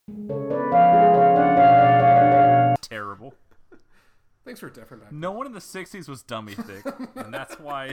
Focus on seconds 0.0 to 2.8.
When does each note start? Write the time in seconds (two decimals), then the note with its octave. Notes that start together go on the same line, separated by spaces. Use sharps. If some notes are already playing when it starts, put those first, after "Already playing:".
0.08 G#3
0.29 C#3 A4 C#5
0.50 B3 B4 D5
0.72 F3 C#5 F5
0.93 G#3 F4 G#4
1.14 C#3 C#5 F5
1.35 D4 D5 F#5
1.57 B2 C#5 F5
1.78 B2 D5 F#5
1.99 G#3 C#5 F5
2.16 D4 D5 F#5
2.32 C#5 F5
2.42 B2